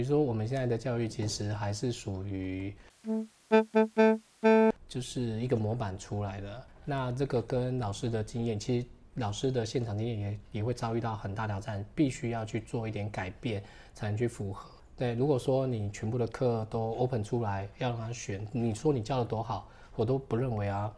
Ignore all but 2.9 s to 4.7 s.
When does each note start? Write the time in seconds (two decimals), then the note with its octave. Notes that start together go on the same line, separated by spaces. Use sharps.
3.07 A3
3.52 A3
3.75 A3
3.98 A3
4.44 A3